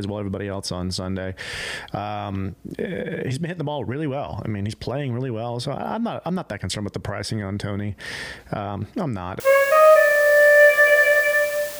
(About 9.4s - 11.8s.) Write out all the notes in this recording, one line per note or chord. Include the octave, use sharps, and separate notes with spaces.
C#5
D#5
D5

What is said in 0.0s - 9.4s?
as well everybody else on Sunday. Um, eh, he's been hitting the ball really well. I mean, he's playing really well. So I'm not, I'm not that concerned with the pricing on Tony. Um, I'm not.